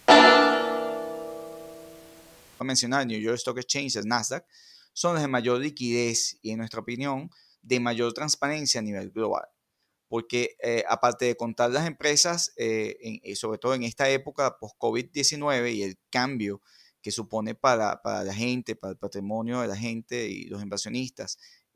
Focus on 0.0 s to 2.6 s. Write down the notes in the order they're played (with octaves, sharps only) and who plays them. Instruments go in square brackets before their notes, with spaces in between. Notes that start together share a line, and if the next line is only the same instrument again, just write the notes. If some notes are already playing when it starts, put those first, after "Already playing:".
[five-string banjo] E3 A#3 D4 F#4 A5